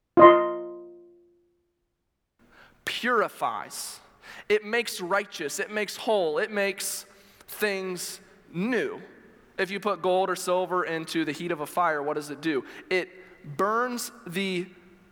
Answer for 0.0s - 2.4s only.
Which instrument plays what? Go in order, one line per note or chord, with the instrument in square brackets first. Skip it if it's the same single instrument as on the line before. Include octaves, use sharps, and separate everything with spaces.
[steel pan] F4 D#5 C6